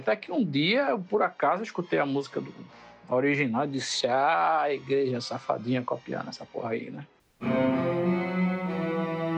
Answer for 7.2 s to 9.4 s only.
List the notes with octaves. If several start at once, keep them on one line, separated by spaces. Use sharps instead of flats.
C3
F3
F#3
E3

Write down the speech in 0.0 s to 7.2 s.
Até que um dia, por acaso, eu escutei a música do original e disse, ah, igreja safadinha copiando essa porra aí, né?